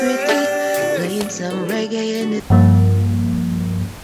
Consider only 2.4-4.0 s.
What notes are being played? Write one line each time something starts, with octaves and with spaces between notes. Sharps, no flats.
G2 F3 A#3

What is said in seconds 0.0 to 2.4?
gritty. Playing some reggae in the